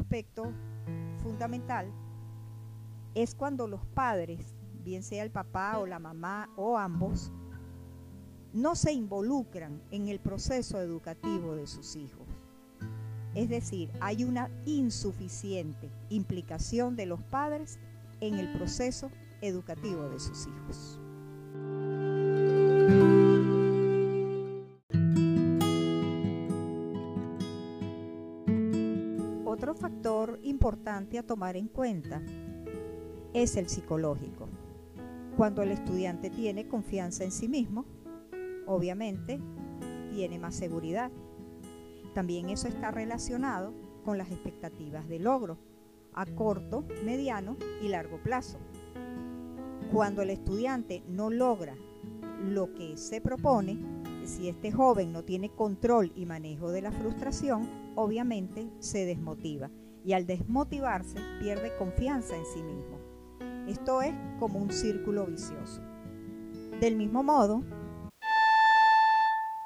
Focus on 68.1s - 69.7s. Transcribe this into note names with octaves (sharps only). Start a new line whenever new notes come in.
A5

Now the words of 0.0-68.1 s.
aspecto fundamental es cuando los padres, bien sea el papá o la mamá o ambos, no se involucran en el proceso educativo de sus hijos. Es decir, hay una insuficiente implicación de los padres en el proceso educativo de sus hijos. Importante a tomar en cuenta es el psicológico. Cuando el estudiante tiene confianza en sí mismo, obviamente tiene más seguridad. También eso está relacionado con las expectativas de logro a corto, mediano y largo plazo. Cuando el estudiante no logra lo que se propone, si este joven no tiene control y manejo de la frustración, obviamente se desmotiva y al desmotivarse pierde confianza en sí mismo. Esto es como un círculo vicioso. Del mismo modo,